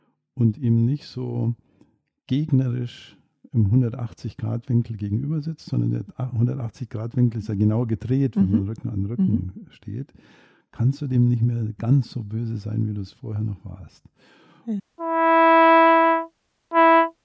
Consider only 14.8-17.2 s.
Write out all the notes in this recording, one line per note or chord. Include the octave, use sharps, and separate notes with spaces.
E4
E4